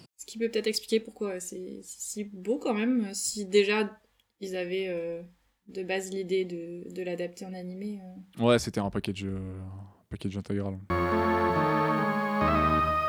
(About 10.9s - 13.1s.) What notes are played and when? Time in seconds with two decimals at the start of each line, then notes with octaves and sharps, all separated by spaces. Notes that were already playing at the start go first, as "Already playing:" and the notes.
Already playing: F2 C#5
11.12 A3
11.56 D#3
11.98 G#3
12.41 D#2 D#5
12.48 E5
12.55 D#5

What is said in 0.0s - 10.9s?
Ce qui peut peut-être expliquer pourquoi c'est c'est si beau quand même, si déjà ils avaient euh, de base l'idée de, de l'adapter en animé. euh. Ouais, c'était un package, euh, package intégral.